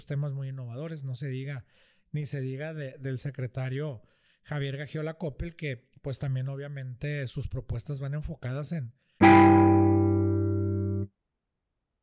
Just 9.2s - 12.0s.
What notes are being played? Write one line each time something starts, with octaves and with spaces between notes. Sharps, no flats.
G2 G3 E4 G5 G#5 B5